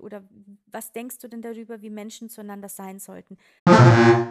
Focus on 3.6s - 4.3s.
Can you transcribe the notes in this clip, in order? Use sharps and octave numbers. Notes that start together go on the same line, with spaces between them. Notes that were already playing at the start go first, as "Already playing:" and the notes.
F3
A3
B2
F3
A#2